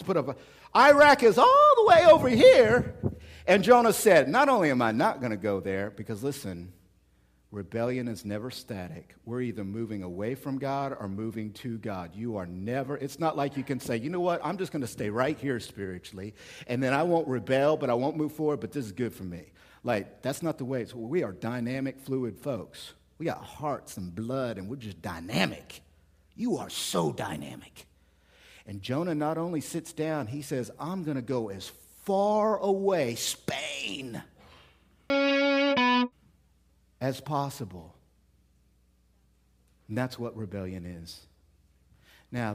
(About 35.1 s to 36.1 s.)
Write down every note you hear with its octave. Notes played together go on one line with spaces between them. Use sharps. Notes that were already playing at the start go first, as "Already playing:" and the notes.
Already playing: C#4
B3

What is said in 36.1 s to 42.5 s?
as possible and that's what rebellion is. Now,